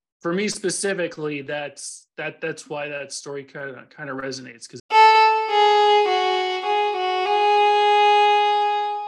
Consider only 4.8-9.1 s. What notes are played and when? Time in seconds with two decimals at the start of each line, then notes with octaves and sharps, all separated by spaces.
4.92 A4
5.50 G#4
6.09 F#4
6.66 G#4
6.97 F#4
7.26 G#4